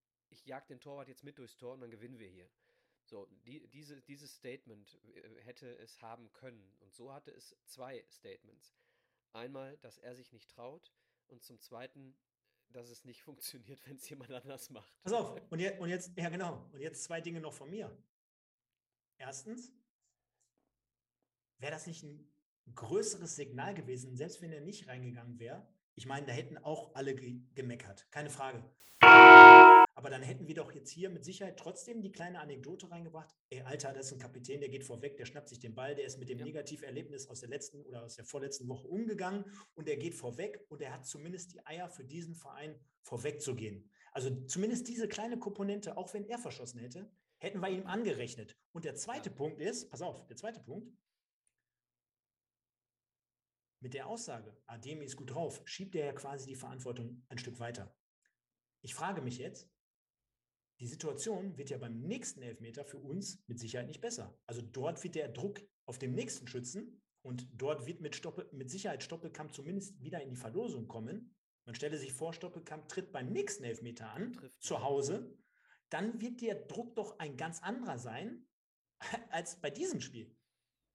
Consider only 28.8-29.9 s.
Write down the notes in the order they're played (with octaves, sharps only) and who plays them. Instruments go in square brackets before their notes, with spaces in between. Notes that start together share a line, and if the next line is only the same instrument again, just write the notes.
[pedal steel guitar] E4 F#4 A#4